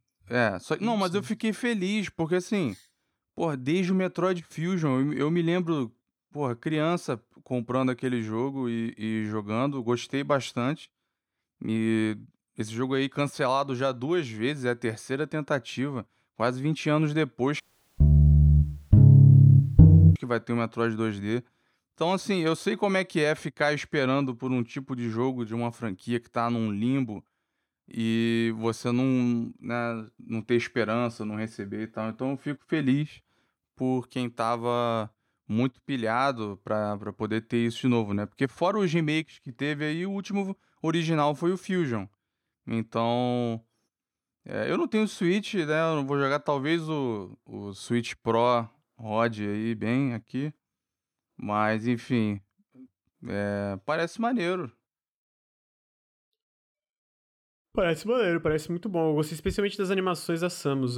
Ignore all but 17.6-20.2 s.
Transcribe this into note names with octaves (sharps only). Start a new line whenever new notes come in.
D2
G#2 C#3
F#2 D#3 E3 D4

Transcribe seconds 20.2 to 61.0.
que vai ter o Metroid 2D. Então, assim, eu sei como é que é ficar esperando por um tipo de jogo de uma franquia que tá num limbo e você não, né, não ter esperança, não receber e tal. Então, eu fico feliz por quem tava muito pilhado para poder ter isso de novo, né? Porque fora os remakes que teve aí, o último original foi o Fusion. Então, é, eu não tenho Switch, né? Eu vou jogar talvez o, o Switch Pro rode aí bem aqui. Mas, enfim. É, parece maneiro. Parece maneiro, parece muito bom. Eu gostei especialmente das animações da Samus.